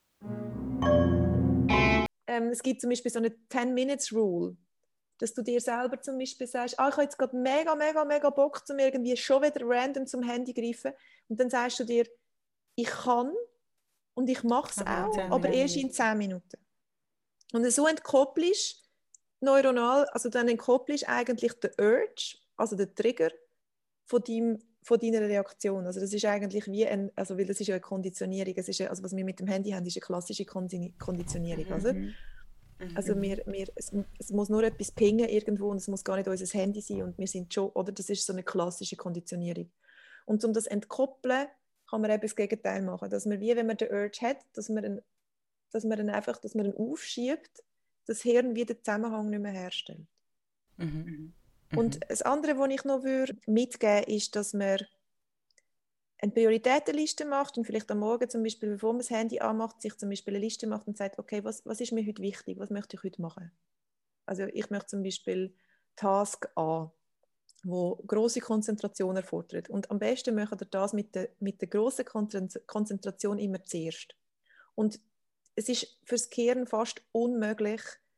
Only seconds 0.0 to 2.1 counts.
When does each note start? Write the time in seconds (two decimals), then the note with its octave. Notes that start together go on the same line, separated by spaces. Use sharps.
0.24 A#2 G#3
0.52 C2 B2
0.82 F2 D5 C#6
1.70 C#2 A3 F#4 G#5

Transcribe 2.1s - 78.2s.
ähm, es gibt zum Beispiel so eine 10-Minutes-Rule, dass du dir selber zum Beispiel sagst, ah, ich habe jetzt gerade mega, mega, mega Bock, zum irgendwie schon wieder random zum Handy greifen und dann sagst du dir, ich kann und ich mache es auch, aber erst in 10 Minuten. Und so entkoppelst neuronal, also dann entkoppelst eigentlich den Urge, also den Trigger von deinem von deiner Reaktion. Also das ist eigentlich wie ein, also weil das ist ja eine Konditionierung, es ist ja, also was wir mit dem Handy haben, ist eine klassische Konditionierung. Mhm. Also, mhm. also wir, wir, es, es, muss nur etwas pingen irgendwo und es muss gar nicht unser Handy sein und wir sind schon, oder das ist so eine klassische Konditionierung. Und um das entkoppeln, kann man eben das Gegenteil machen, dass man wie, wenn man den Urge hat, dass man, einen, dass man dann einfach, dass man ihn aufschiebt, das Hirn wieder den Zusammenhang nicht mehr herstellt. Mhm. mhm. Und das andere, was ich noch würde mitgeben würde, ist, dass man eine Prioritätenliste macht und vielleicht am Morgen zum Beispiel, bevor man das Handy anmacht, sich zum Beispiel eine Liste macht und sagt, okay, was, was ist mir heute wichtig, was möchte ich heute machen? Also ich möchte zum Beispiel Task A, wo große Konzentration erfordert. Und am besten macht ihr das mit der, mit der großen Konzentration immer zuerst. Und es ist fürs Kehren fast unmöglich,